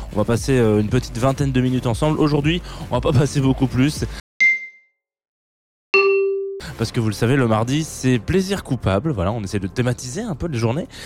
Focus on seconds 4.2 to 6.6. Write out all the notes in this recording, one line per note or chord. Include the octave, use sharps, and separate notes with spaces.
C7
G4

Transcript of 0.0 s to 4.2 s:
on va passer euh, une petite vingtaine de minutes ensemble. Aujourd'hui, on va pas passer beaucoup plus